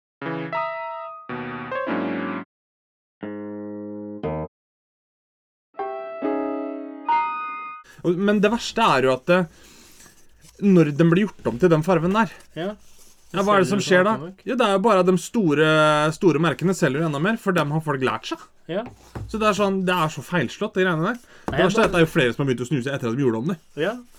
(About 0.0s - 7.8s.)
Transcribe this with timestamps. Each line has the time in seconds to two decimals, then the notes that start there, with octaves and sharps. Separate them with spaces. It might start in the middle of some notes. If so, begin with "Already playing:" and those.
0.22 C#3 E3
0.53 E5 A#5 D#6
1.29 D#2 B2
1.72 C5 C#5
1.87 G#2 F#3 A#3 C#4 D4 E4
3.23 G#2
4.23 D#2
5.79 G4 E5 G5
6.22 C#4 D#4 G#4
7.09 A#5 D#6 F#6 C7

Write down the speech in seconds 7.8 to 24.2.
Men det verste er jo at det, når de blir gjort om til den farven der Ja. ja, Hva er det som skjer da? Jo, Ja, Det er jo bare at de store, store merkene selger jo enda mer, for dem har folk lært seg. Ja. Så det er sånn, det er så feilslått, de greiene der. Det verste er at det er jo flere som har begynt å snuse etter at de gjorde om det. ja.